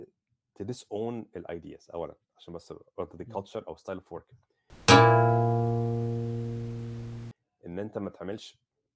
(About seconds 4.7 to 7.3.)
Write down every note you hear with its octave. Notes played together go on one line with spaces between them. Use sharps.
A#2 A#3 E4